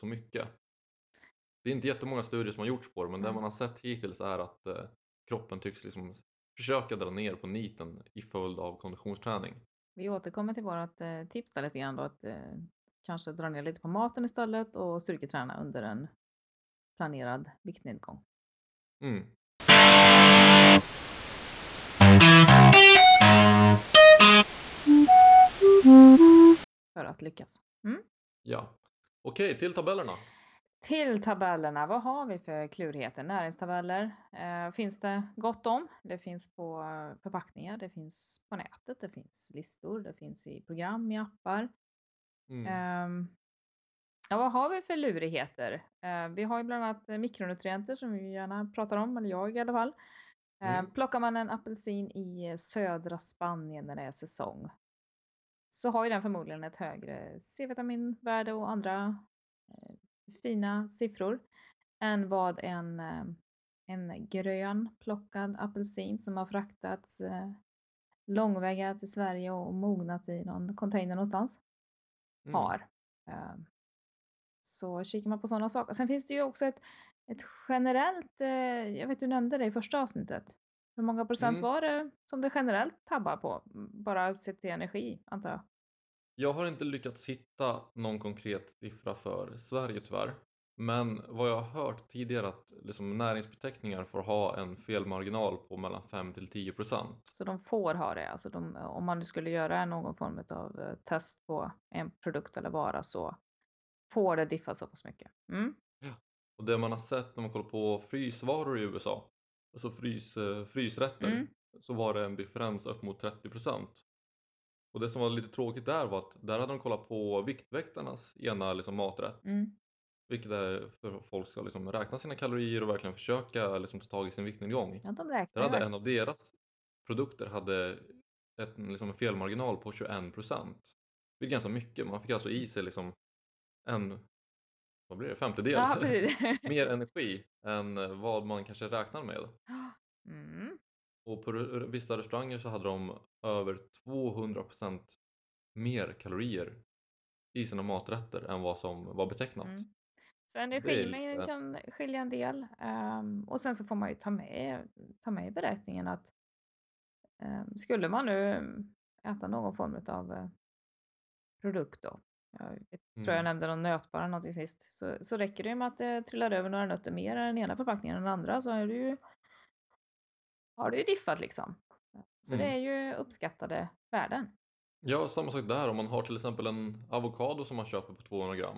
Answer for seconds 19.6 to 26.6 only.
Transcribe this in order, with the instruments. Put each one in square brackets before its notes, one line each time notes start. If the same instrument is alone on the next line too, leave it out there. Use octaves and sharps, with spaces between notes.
[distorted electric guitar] G2 D3
[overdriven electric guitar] G2
E3
C2
G4
F#5
G#2
D#5
G#3
[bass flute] D4
F#5
G4
C4
E4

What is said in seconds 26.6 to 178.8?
för att lyckas. ja. Okej, till tabellerna. Till tabellerna, vad har vi för klurigheter? Näringstabeller eh, finns det gott om. Det finns på eh, förpackningar, det finns på nätet, det finns listor, det finns i program, i appar. Mm. Ehm, ja, vad har vi för lurigheter? Eh, vi har ju bland annat eh, mikronutrienter som vi gärna pratar om, eller jag i alla fall. Eh, Mm. Plockar man en apelsin i eh, södra Spanien när det är säsong så har ju den förmodligen ett högre C-vitaminvärde och andra eh, fina siffror än vad en, eh, en grön plockad apelsin som har fraktats eh, långväga till Sverige och mognat i någon container någonstans Mm. har. Eh, Så kikar man på sådana saker. Sen finns det ju också ett, ett generellt, eh, jag vet du nämnde det i första avsnittet. Hur många procent Mm. var det som det generellt tabbar på? Bara sett till energi, antar jag. Jag har inte lyckats hitta någon konkret siffra för Sverige tyvärr. Men vad jag har hört tidigare att liksom näringsbeteckningar får ha en felmarginal på mellan 5 till 10 procent. Så de får ha det. Alltså de, om man nu skulle göra någon form av eh, test på en produkt eller vara så får det diffa så pass mycket. Mm. Och det man har sett när man kollar på frysvaror i USA, alltså frys, eh, frysrätter, Mm. så var det en differens upp mot 30 procent. Och det som var lite tråkigt där var att där hade de kollat på Viktväktarnas ena liksom maträtt, Mm. vilket är för att folk ska liksom räkna sina kalorier och verkligen försöka liksom ta tag i sin viktnedgång. Ja, de Där räknar hade ju. en av deras produkter hade ett, liksom en felmarginal på 21 procent. Det är ganska mycket, man fick alltså i sig liksom en vad blir det, femtedel Ja, mer energi än eh, vad man kanske räknar med. Mm. Och på vissa restauranger så hade de över 200 procent mer kalorier i sina maträtter än vad som var betecknat. Mm. Så energimängden kan skilja en del. Ehm, och sen så får man ju ta med, ta med i beräkningen att ehm, skulle man nu äta någon form av eh, produkt då. Jag vet, tror jag Mm. nämnde någon nötbar eller någonting sist. Så, så räcker det med att det trillar över några nötter mer i den ena förpackningen än den andra så är det ju, har du ju diffat liksom. Så det är Mm. ju uppskattade värden. Ja, samma sak där om man har till exempel en avokado som man köper på 200 gram.